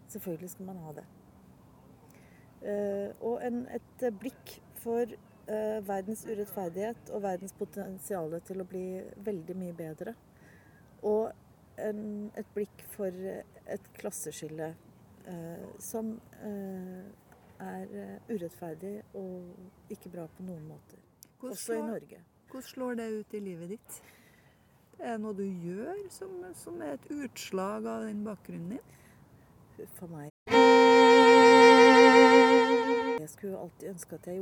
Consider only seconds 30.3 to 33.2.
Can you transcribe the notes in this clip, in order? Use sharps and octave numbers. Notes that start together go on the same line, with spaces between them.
C4 A#4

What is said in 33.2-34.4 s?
Jeg skulle alltid ønske at jeg